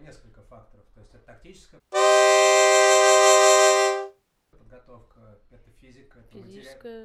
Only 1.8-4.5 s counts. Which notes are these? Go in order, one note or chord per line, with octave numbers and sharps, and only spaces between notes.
G4 C5 D#5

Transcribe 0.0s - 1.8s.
несколько факторов. То есть это тактическая